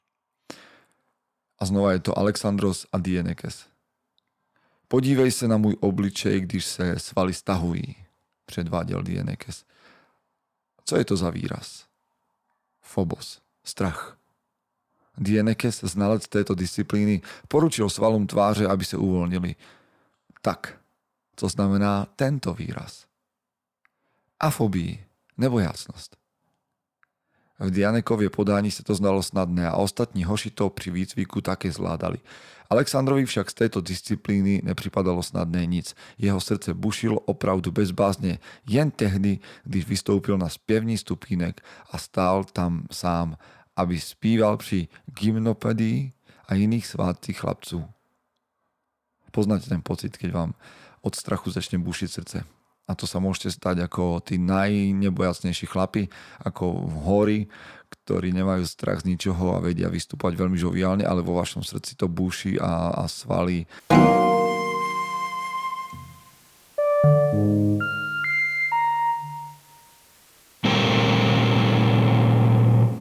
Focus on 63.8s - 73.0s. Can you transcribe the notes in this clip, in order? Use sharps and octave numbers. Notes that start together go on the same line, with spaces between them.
D#3 E3 F#3 A#3 B3 E4 C6
D5
D3
G#2
F6
C7
A#5
A#2 G3 A3 C4 G4 A#4